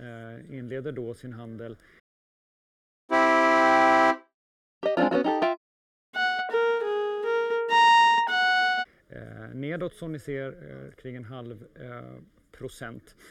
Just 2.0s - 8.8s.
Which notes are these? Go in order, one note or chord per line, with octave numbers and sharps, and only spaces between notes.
C4 E4 G4
G4 D#5
G#3 C4 D4 E4 F4
B3 C#4 F4 F#4
D#4 G4 A4
F4 E5 G5
F#5
A#4
G#4
A#4
A#5
F#5